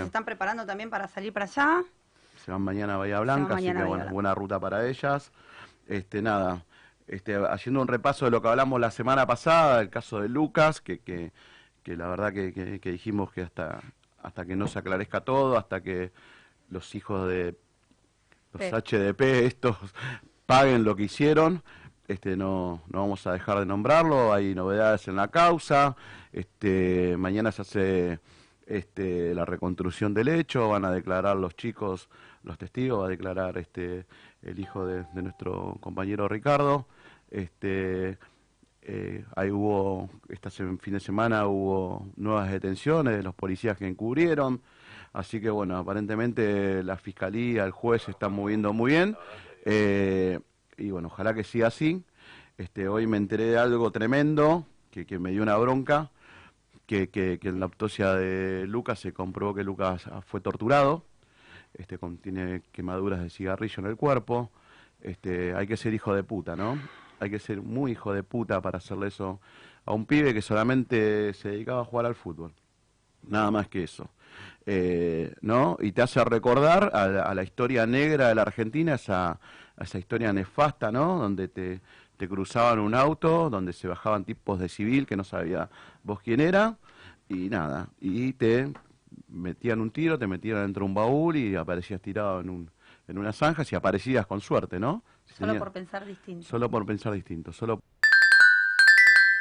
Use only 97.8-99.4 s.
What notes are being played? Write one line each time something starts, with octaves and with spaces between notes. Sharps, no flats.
A6
G6
A6
G6
F#6
G6
A6
B6
A6
G6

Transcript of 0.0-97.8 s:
se están preparando también para salir para allá. Se van mañana a Bahía Blanca, así que bueno, Blanca. buena ruta para ellas. Este, nada, este, haciendo un repaso de lo que hablamos la semana pasada, el caso de Lucas, que, que, que la verdad que, que- que dijimos que hasta, hasta que no se aclarezca todo, hasta que los hijos de los. HDP estos paguen lo que hicieron, este no, no vamos a dejar de nombrarlo, hay novedades en la causa, este mañana se hace este la reconstrucción del hecho, van a declarar los chicos, los testigos, va a declarar este el hijo de, nuestro compañero Ricardo, este eh, ahí hubo, este fin de semana hubo nuevas detenciones de los policías que encubrieron, así que bueno, aparentemente la fiscalía, el juez se están moviendo muy bien, eh, y bueno, ojalá que siga así. Este, hoy me enteré de algo tremendo, que, me dio una bronca, que, que, que en la autopsia de Lucas se comprobó que Lucas fue torturado, este, con, tiene quemaduras de cigarrillo en el cuerpo, este, hay que ser hijo de puta, ¿no? Hay que ser muy hijo de puta para hacerle eso a un pibe que solamente se dedicaba a jugar al fútbol. Nada más que eso. Eh, ¿No? Y te hace recordar a la, a la historia negra de la Argentina, esa, a esa historia nefasta, ¿no? Donde te, te cruzaban un auto, donde se bajaban tipos de civil que no sabía vos quién era, y nada, y te metían un tiro, te metían dentro de un baúl y aparecías tirado en, un, en una zanja, si aparecías con suerte, ¿no? Si Solo por pensar distinto. Solo por pensar distinto, solo